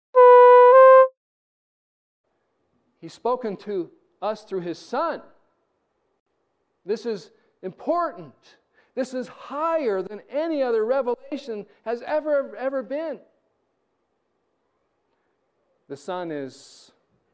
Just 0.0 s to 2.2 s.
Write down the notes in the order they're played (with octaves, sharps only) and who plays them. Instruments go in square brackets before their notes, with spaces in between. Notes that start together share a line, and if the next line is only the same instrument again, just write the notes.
[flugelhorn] B4
C5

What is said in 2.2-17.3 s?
He's spoken to us through His Son. This is important. This is higher than any other revelation has ever, ever been. The Son is